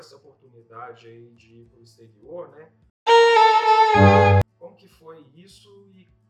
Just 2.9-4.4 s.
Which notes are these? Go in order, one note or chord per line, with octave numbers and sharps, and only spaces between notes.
A#4
A4
A4
G2 G#4